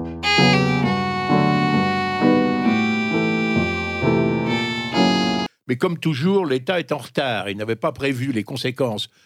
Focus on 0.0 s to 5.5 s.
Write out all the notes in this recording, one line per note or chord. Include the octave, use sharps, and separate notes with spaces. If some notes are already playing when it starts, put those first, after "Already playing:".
Already playing: E2
G#4
C#3 F#3 B3
G4
G2 F#4
D3 F#3 A3
G2
D#3 G3 B3 D#4
A2 G4
E3 A3
F2
C3 E3 A3
A#2 A4
F#3 A#3 C#4 E4 G#4